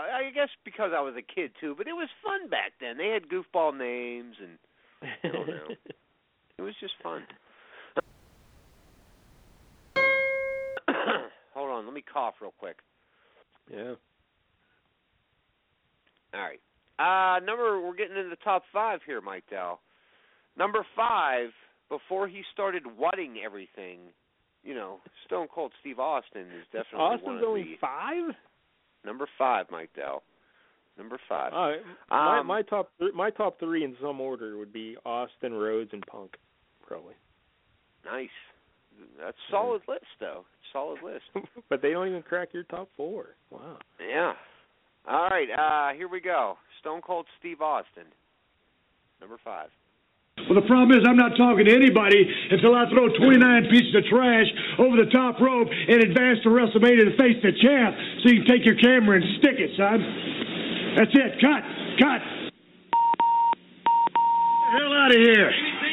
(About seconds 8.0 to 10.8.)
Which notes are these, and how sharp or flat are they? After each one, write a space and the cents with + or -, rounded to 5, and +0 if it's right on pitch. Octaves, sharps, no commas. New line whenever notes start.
C5 +45